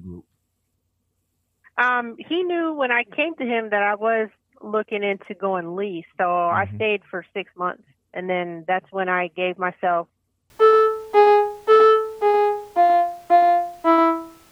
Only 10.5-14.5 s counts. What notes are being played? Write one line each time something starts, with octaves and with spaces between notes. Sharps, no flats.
A4
G#4
A4
G#4
F4
F4
E4